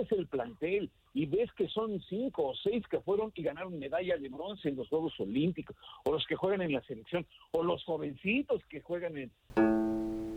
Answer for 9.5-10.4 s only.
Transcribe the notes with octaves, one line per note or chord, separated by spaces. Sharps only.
A2